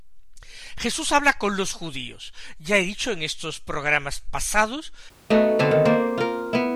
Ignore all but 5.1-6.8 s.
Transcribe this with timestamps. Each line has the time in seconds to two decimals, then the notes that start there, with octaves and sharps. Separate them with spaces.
5.30 A3 B3 D#4 F#4
5.59 D3 B3 C4 A4
5.71 D#3
5.85 A#3 C5 D5
6.18 F4 A#4
6.53 B3 E4